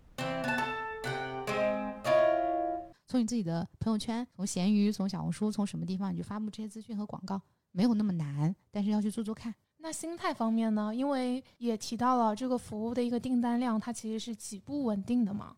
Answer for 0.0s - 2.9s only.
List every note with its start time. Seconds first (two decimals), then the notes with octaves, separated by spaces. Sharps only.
0.18 E3 C4
0.44 B3 A5
0.58 A4
1.04 C3 F#5 G5
1.47 G#3 C4
2.04 E4 F4 C#5 D#5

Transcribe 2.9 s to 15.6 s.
从你自己的朋友圈，从闲鱼，从小红书，从什么地方你就发布这些资讯和广告，没有那么难，但是要去做做看。那心态方面呢？因为也提到了这个服务的一个订单量，它其实是极不稳定的嘛。